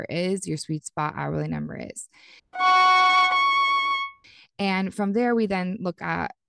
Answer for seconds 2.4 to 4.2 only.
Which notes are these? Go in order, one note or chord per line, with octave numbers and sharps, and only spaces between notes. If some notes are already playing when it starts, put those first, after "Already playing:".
F#5 C#6
C#6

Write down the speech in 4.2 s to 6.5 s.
And from there, we then look at